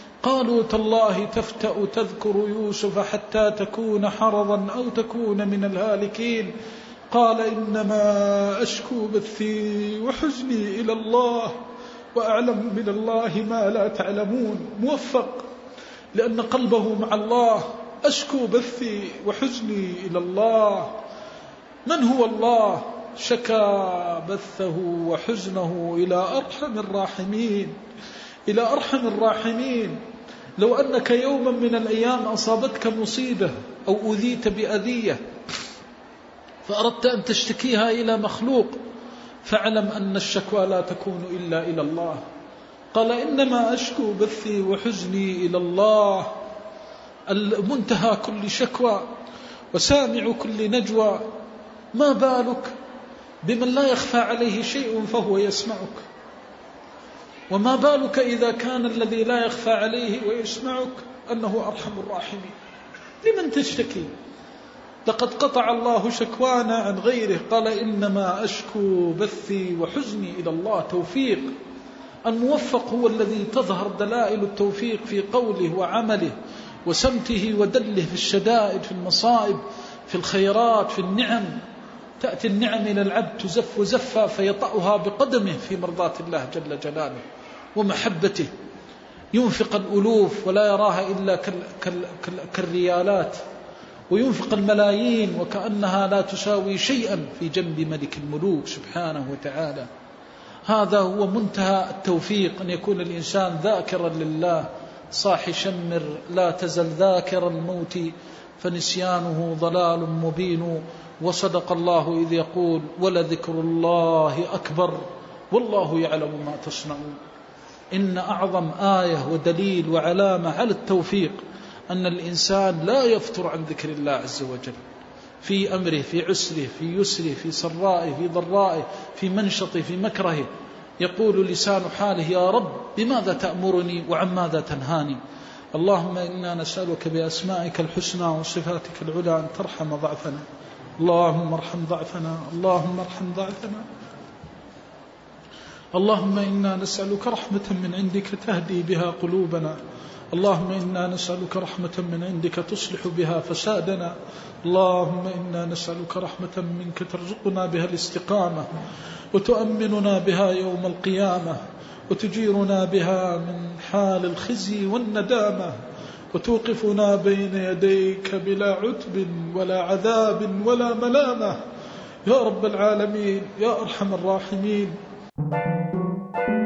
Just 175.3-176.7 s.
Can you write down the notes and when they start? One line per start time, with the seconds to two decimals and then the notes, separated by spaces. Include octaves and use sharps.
175.38 D3 E3
175.52 B4 D5 F5 A5
175.65 D#3 F3
175.93 F3 G3 F#4
176.34 B4 D5 F5 A5
176.47 G3 A3